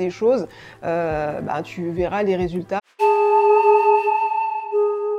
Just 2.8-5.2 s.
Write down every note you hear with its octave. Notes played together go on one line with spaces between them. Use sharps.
G#4 A5
G#4